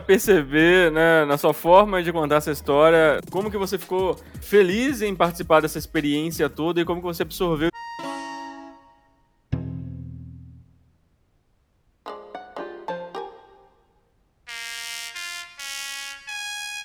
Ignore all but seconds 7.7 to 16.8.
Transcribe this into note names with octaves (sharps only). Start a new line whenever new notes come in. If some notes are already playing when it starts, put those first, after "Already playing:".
A#5
C#4 E4
E2 B2 E3 C4
F3 G#3 D5
F#5
G#3 F4 G4 D5
F3 C5 A5
G4 A#4 G#5
A#3
F4
C#4
G#5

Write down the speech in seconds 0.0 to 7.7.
perceber, né, na sua forma de contar essa história, como que você ficou feliz em participar dessa experiência toda e como que você absorveu